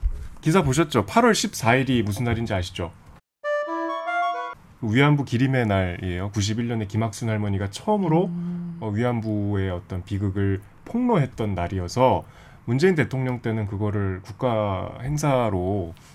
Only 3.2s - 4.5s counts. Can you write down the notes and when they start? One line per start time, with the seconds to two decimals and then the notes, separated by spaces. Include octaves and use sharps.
3.44 D5
3.67 E4
3.89 C#6
4.07 F5
4.22 C#6
4.34 B4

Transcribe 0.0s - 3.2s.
기사 보셨죠? 8월 14일이 무슨 날인지 아시죠?